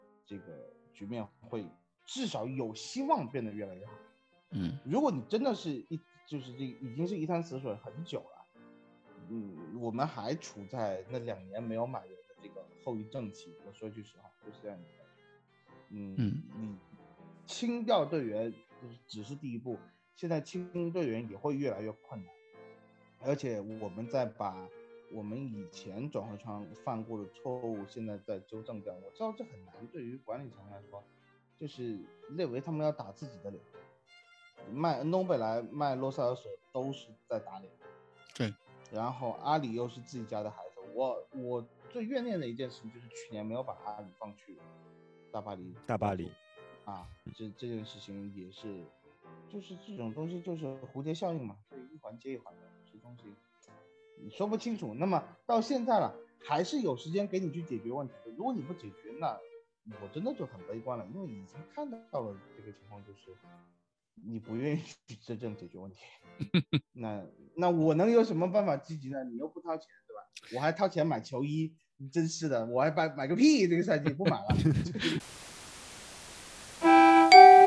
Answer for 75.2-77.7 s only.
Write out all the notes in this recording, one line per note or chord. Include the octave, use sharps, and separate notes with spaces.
E4 G5
G4 F#5